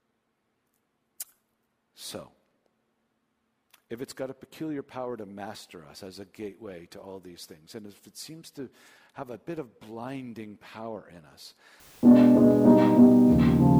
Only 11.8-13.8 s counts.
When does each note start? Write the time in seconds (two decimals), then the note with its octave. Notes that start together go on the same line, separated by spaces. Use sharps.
12.03 B2 G#3 B3 D4
12.35 B2 G#3 B3 D4
12.65 B2 G3 B3 D#4
12.96 B2 G3 B3 D#4
13.27 D#2 C#3 F3
13.59 C#3 F3